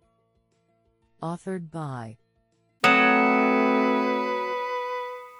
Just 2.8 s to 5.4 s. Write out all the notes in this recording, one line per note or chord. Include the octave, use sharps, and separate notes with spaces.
F#3 A3 C4 B4 D#6 C#7 E7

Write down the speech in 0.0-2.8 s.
Authored by